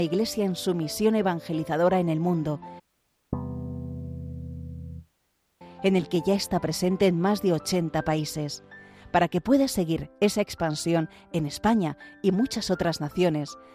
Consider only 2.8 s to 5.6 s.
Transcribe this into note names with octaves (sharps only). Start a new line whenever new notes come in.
E2 C3 G3 B3